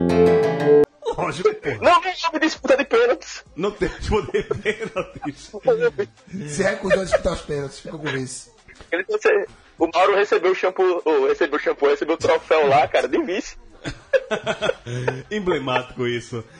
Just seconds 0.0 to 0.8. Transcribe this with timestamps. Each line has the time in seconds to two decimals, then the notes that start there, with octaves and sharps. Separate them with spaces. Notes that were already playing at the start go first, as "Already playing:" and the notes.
Already playing: F2 C#4 G4
0.09 F3 A3
0.26 E3 G3
0.43 C#3 E3
0.60 D3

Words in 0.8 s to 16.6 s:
Lógico, pô. Não, não houve disputa de pênaltis. Não tem poder pênaltis. Se recusou a disputar os pênaltis, ficou com isso. Ele disse- o Mauro recebeu o shampoo, oh, recebeu o shampoo, recebeu o troféu lá, cara, de vice. Emblemático isso.